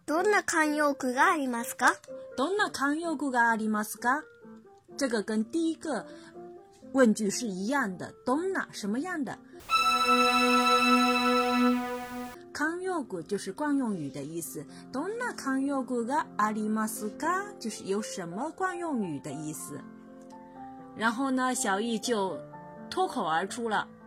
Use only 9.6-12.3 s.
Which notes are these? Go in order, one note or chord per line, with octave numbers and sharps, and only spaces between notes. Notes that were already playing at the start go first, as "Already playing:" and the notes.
B3 E6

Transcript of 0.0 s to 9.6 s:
どんな慣用句がありますか？どんな慣用句がありますか？这个跟第一个问句是一样的，どんな什么样的？